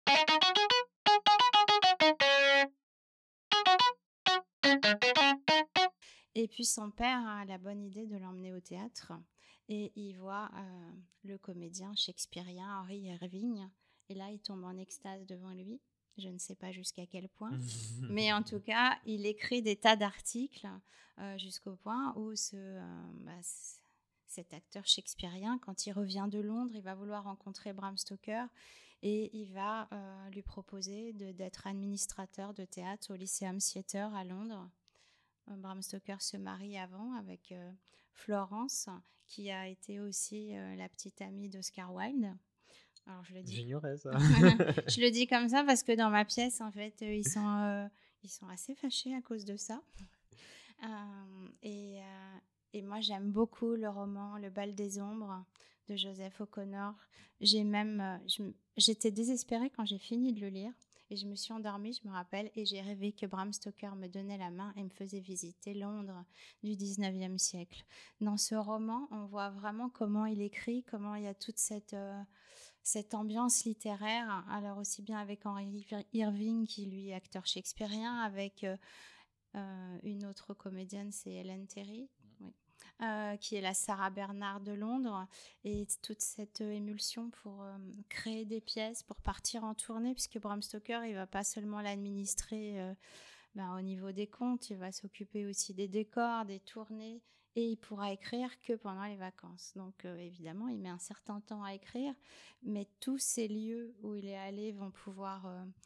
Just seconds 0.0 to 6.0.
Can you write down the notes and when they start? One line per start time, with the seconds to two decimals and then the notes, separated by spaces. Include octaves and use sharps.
0.08 C#4
0.14 D#4
0.29 D#4
0.42 F#4
0.56 G#4
0.71 B4
1.08 G#4
1.27 G#4
1.40 B4
1.54 G#4
1.69 G#4
1.84 F#4
2.01 D#4
2.21 C#4
3.52 G#4
3.67 F#4
3.80 B4
4.27 F#4
4.64 C#4
4.84 G#3
5.03 B3
5.17 D#4
5.21 C#4
5.49 D#4
5.77 F#4